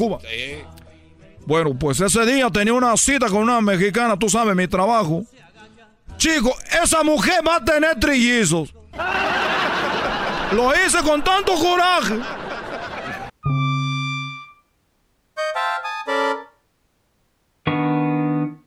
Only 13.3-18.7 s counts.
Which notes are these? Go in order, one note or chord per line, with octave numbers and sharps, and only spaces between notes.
C#3 C4 D6
D#5 C#6 G6
C5 E5 F5 G5 A5
G#5 A5 D#6
C#4 A4 A#4 D5 A5 B5
D#3 B3 D4 A#4 C#6